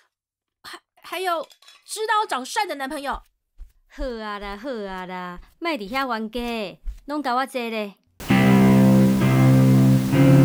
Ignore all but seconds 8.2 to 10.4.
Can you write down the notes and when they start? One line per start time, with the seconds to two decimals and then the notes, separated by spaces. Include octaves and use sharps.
8.30 C3 G3 C4 E4
9.21 C3 G3 C4 E4
10.13 C#3 F3 C4